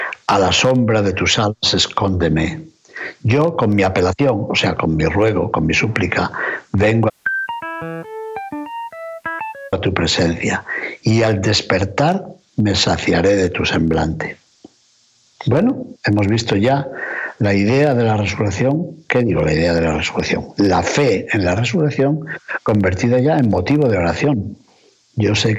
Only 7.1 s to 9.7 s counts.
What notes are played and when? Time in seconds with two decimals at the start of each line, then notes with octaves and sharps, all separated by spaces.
7.26 G6
7.49 A#5
7.62 E4
7.82 E3
8.04 A4
8.36 G5
8.52 D4
8.66 A#5
8.92 E5
9.26 E4
9.41 A5
9.55 C#5